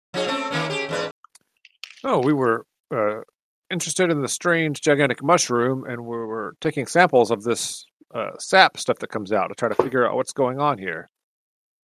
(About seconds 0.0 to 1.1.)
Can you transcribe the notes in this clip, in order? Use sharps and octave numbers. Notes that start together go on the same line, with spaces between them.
F3 D#4 G#4
A3 C4 C#4
D#3 A#3 C#4
G4 G#4
E2 G#2 B4